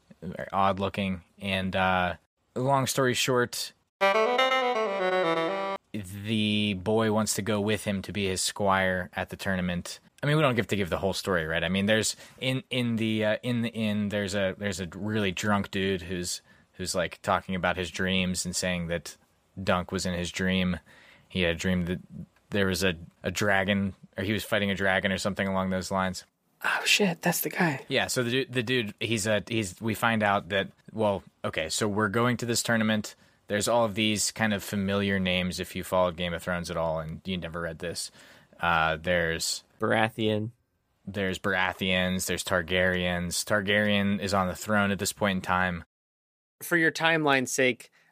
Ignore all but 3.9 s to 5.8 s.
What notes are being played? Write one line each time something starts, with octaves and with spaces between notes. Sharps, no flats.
G3
A3
B3
C4
C4
B3
A3
G3
F#3
F#3
E3
E3
G3